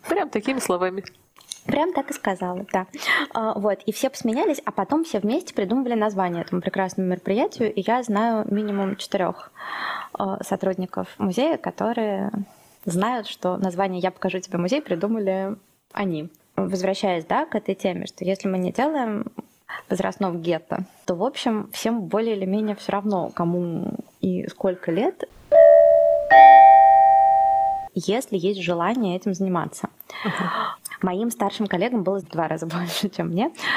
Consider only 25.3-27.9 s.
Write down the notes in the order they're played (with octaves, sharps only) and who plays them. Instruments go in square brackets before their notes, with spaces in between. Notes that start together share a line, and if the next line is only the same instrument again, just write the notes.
[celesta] D5 E5
E5 G5 A#6